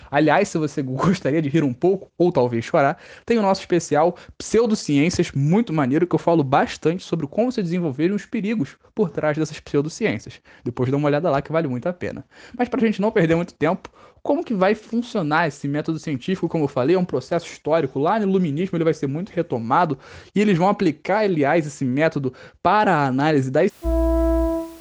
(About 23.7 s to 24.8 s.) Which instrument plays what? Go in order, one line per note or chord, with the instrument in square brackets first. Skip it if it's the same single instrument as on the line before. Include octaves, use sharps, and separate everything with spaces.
[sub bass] A#1 [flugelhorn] E4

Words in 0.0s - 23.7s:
Aliás, se você gostaria de rir um pouco ou talvez chorar, tem o nosso especial Pseudociências muito maneiro que eu falo bastante sobre como se desenvolverem os perigos por trás dessas pseudociências. Depois dá uma olhada lá que vale muito a pena. Mas para a gente não perder muito tempo, como que vai funcionar esse método científico? Como eu falei, é um processo histórico. Lá no Iluminismo ele vai ser muito retomado e eles vão aplicar, aliás, esse método para a análise das